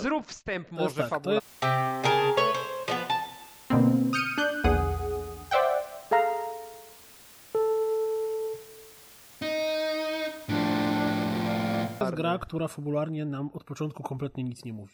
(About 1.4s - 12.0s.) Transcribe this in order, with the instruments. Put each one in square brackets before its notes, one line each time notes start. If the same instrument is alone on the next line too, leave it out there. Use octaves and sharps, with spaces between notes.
[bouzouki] C3 G4 G5
C#3 G#4 A#4 A5
A3 B4 C#5
C5
F3 G#3 B3
A5
[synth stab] B2 D3 A#3 C4
D#6 F6 G6 C#7 D#7
D4 F#6 G6
A#1 E2 D3 G#4 F#5 D#6
C5 D5 E5 F#5 G5
[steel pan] G#4 A4 F5 A#5
[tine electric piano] A4
[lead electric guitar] D#4
[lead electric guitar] A2 F3 [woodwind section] D4
[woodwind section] D5 F5